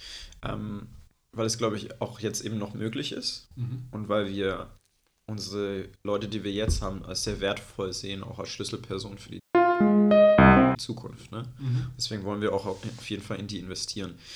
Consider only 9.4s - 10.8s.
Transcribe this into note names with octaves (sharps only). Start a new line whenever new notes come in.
F4
G#3
D#5
C2
C4